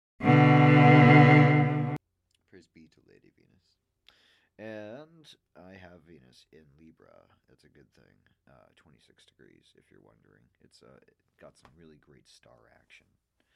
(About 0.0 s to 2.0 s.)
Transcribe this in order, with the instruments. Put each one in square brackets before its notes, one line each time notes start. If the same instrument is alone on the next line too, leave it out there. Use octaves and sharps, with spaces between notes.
[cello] B2 D3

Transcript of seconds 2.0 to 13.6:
Praise be to Lady Venus. And I have Venus in Libra. That's a good thing. Uh, 26 degrees, if you're wondering. It's uh, it got some really great star action.